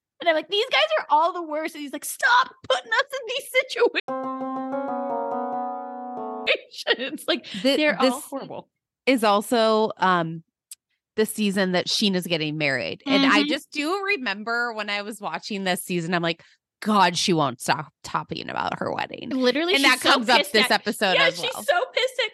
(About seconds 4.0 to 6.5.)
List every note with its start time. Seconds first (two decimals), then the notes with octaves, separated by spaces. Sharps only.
4.08 C4
4.23 C4
4.41 C4
4.56 C4
4.72 C#4
4.88 B3
5.10 A#3
5.31 B3
5.52 B3
6.17 A3